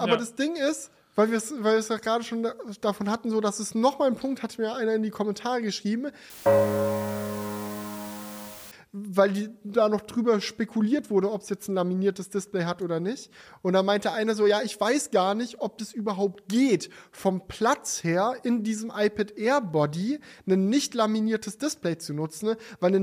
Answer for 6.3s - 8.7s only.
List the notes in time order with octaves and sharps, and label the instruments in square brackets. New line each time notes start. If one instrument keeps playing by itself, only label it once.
[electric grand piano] G#2 G#3 [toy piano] C#5 F5 A#5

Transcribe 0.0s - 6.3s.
Aber ja. das Ding ist, weil wir es weil wir es ja gerade schon da, davon hatten, so dass es noch mal ein Punkt hat mir einer in die Kommentare geschrieben,